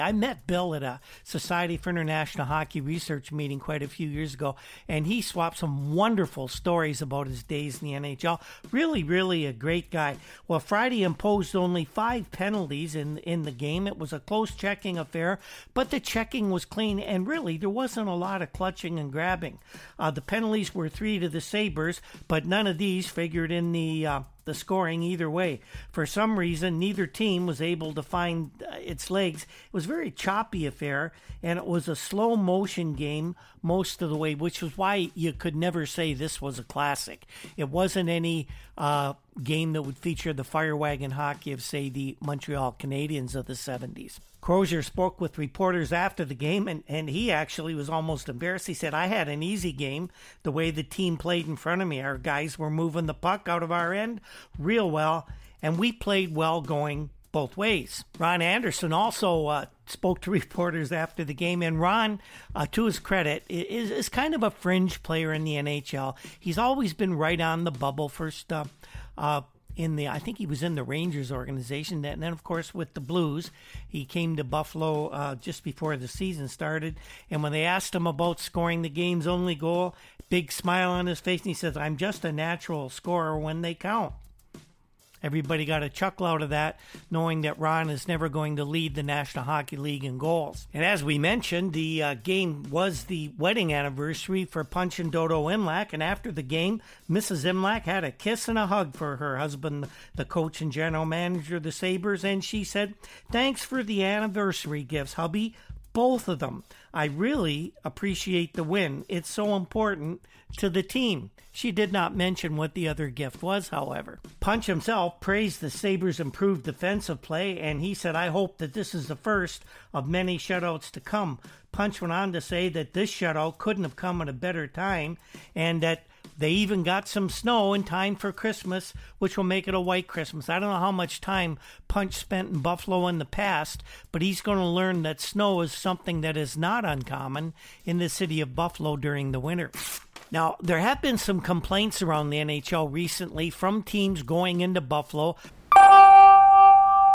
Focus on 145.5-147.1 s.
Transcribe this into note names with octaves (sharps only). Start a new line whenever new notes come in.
G5 D6